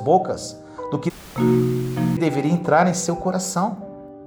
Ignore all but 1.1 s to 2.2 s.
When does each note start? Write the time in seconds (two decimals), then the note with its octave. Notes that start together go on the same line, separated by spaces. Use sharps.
1.36 C3 F3 A#3 D#4 F#4
1.97 C3 F3 A#3 D#4